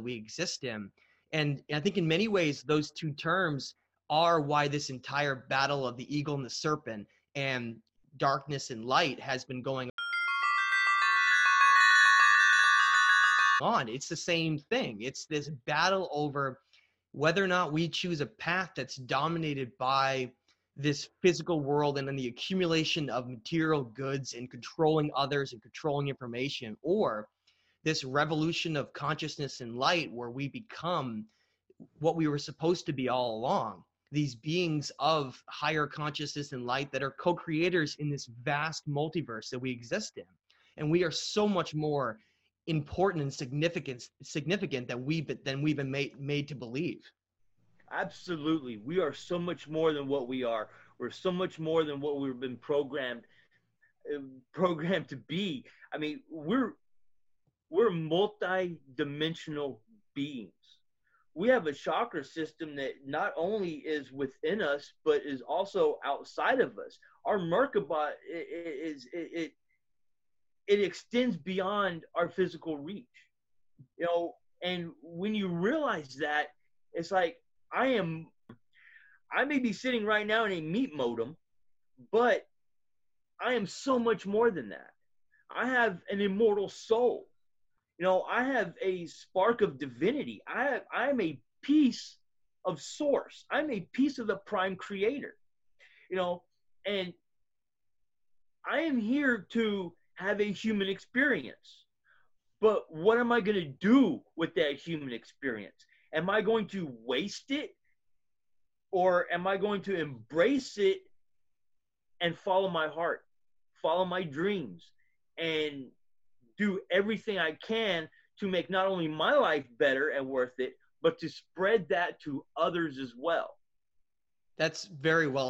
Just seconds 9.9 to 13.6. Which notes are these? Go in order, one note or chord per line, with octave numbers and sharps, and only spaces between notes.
F6
F6 C7
C#6
D6 B6
G6
G6 B6
D6
C#6 A6
F#6
A6
F#6 G#6
C#6
C#6 G#6
F#6 A6 A#6
F#6 A6
G#6
C#6
D6 G#6
F#6
G6
F#6 A6
G#6
D6
D#6 G#6
F#6 A6
F#6 G#6
D#6 G#6
C#6 G6